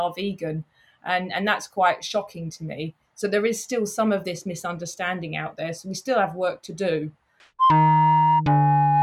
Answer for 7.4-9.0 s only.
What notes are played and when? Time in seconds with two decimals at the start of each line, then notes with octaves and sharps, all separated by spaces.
7.60 C6
7.70 D#3 A#5
8.46 D3 G#5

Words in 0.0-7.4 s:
are vegan and and that's quite shocking to me. So there is still some of this misunderstanding out there. So we still have work to do.